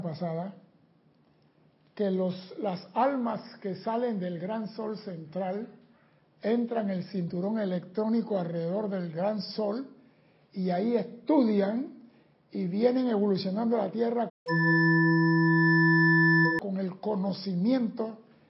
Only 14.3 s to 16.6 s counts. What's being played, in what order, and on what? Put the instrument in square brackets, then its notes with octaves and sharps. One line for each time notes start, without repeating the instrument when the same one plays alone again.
[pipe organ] E3 E4 A6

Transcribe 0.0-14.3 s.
pasada que los, las almas que salen del gran sol central entran en el cinturón electrónico alrededor del gran sol y ahí estudian y vienen evolucionando la Tierra